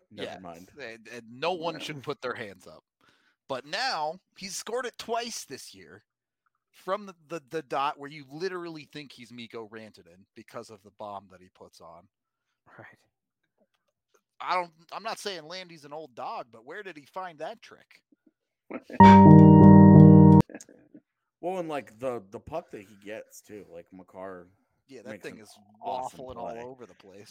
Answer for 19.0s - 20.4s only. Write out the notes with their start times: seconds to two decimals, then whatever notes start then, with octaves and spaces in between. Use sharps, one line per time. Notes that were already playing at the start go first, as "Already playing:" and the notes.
Already playing: G2 A#5
19.25 D#3
19.60 G2
19.94 D#3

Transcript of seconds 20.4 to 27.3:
well, and like the the puck that he gets too, like Makar yeah, that thing is awesome waffling play. all over the place.